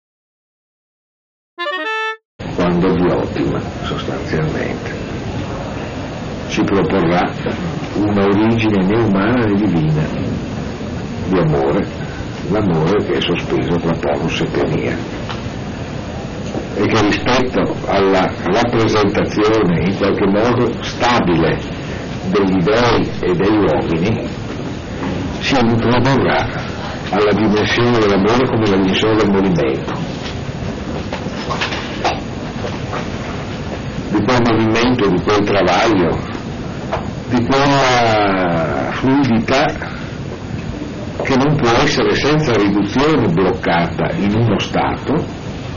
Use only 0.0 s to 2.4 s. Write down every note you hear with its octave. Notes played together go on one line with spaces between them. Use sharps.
F4
D5
F#4
D#4
A4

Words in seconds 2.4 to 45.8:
quando Diotima sostanzialmente. Ci proporrà una origine né umana né divina di amore, l'amore che è sospeso tra Ponus e Tenia e che rispetto alla rappresentazione in qualche modo stabile degli dei e degli uomini si introdurrà alla dimensione dell'amore come la dimensione del movimento di quel movimento, di quel travaglio, di quella fluidità che non può essere senza riduzione bloccata in uno stato,